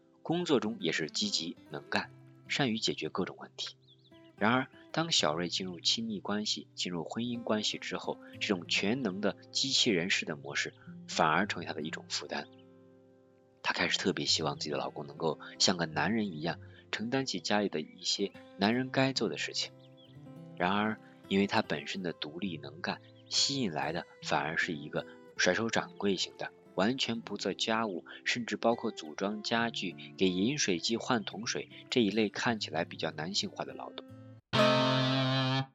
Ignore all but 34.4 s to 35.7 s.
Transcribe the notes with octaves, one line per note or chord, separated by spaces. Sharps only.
C3 A3 D#5